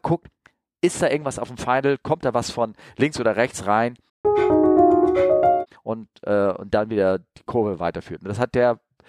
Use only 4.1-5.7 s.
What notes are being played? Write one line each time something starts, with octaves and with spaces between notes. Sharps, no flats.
G#4
F#4
D#4
F#4
F4
F4
F#4
C#5
D#5
F5